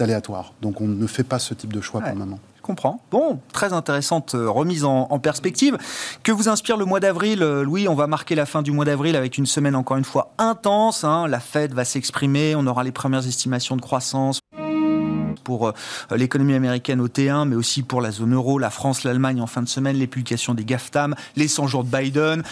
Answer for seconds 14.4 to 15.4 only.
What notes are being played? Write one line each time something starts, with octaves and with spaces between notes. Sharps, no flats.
D#2 D#3 G#3 D#4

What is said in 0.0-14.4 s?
aléatoire. Donc on ne fait pas ce type de choix pour le moment comprends. Bon, très intéressante euh, remise en, perspective. Que vous inspire le mois d'avril euh, Louis, on va marquer la fin du mois d'avril avec une semaine encore une fois intense. Hein. La Fed va s'exprimer, on aura les premières estimations de croissance